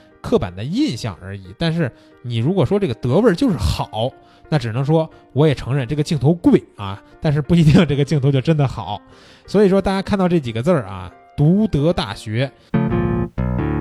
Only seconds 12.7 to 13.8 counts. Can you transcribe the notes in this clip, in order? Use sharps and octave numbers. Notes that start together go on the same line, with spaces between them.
C#3 F3 A3
G#1 C#2 A#2 F3
B1
D2 A2